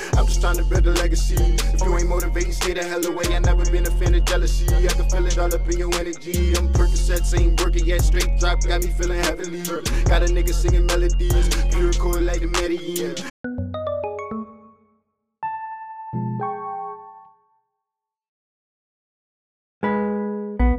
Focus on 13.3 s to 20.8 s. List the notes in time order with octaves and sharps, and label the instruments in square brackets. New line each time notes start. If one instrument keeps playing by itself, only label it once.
[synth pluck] B3
F#2
D#5
D5
G#4
C#6
A3
[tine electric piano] A5
[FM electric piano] B2 F3 G#3
G#4 G5 C#6
[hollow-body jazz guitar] G#3 B4
[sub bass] A#1 [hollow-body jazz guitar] B3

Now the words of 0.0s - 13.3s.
I'm just trying to build a legacy. If you ain't motivating, stay the hell away. I never been a fan of jealousy. I can feel it all up in your energy. I'm Percocets ain't working yet, straight drop, got me feeling heavily. Got a nigga singing melodies, pure chord like the Medellin.